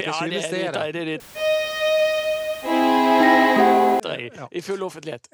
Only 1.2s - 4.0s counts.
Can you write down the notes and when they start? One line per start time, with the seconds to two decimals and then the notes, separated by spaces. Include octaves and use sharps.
1.38 D#5
2.68 C4 E4 G#4
3.20 D#4 G5 A#6
3.56 A3 G4 F#5